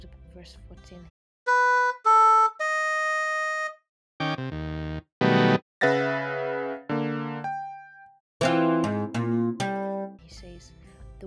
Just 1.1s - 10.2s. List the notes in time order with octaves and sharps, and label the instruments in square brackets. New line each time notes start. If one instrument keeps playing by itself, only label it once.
[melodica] B4
A4
D#5
[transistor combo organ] D#3 C#4 G5 D6
C3
D#2
B2 D#3 F#3 G3 A3 B3
[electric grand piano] C#3 B4 E5 F#5 A6 A#6
D3 A#3
G5
[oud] E3 C4 F4
G#2
A#2
G3